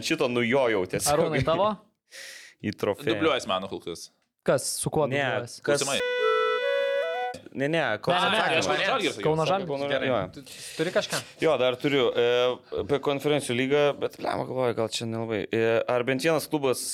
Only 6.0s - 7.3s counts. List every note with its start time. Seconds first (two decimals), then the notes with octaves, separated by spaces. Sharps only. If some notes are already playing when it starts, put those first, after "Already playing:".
Already playing: B4
6.19 A4
6.61 C#5
7.03 E5
7.15 F#5